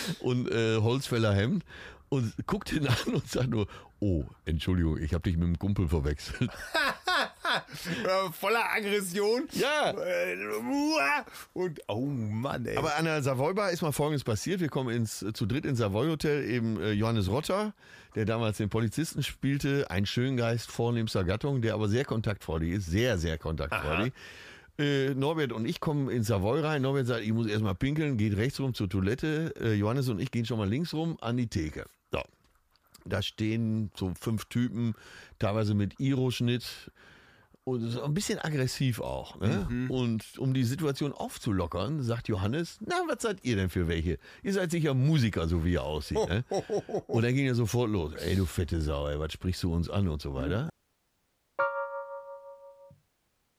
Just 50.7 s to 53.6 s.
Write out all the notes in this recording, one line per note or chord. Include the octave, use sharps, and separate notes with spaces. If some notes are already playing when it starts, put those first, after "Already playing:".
C#5 A#5 D6 F6